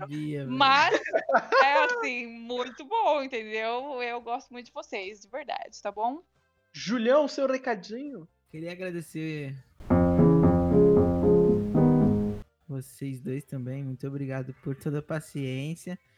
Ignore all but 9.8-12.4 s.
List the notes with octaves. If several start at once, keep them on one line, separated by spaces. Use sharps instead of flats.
F2
C#3 E3
F2
C#3 F3 G#3
F2
C#3 F3 G#3
G#2
D#3 G3 B3
G#2